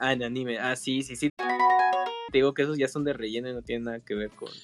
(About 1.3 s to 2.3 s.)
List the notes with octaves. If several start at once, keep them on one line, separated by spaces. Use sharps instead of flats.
B3 F#4 G#5
B5
B5
A#5
G#5
C#5
A#4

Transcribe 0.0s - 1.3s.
Ah, en anime. Ah, sí, sí, sí.